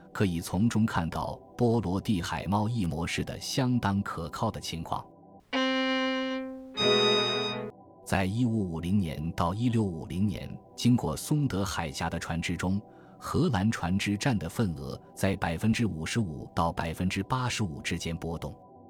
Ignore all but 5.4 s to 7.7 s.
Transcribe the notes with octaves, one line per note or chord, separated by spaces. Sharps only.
C4
B2 G#3 A3 D#6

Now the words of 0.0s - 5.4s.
可以从中看到波罗的海贸易模式的相当可靠的情况。